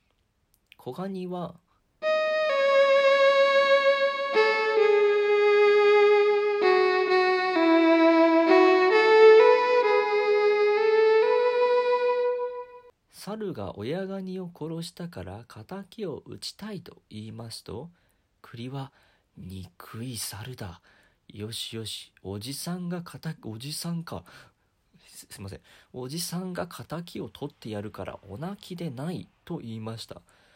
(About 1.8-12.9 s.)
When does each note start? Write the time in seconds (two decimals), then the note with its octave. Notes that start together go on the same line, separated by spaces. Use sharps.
2.04 D#5
2.50 C#5
4.34 A4
4.79 G#4
6.63 F#4
7.10 F#4
7.56 E4
8.47 F#4
8.93 A4
9.40 B4
9.85 G#4
10.78 A4
11.23 B4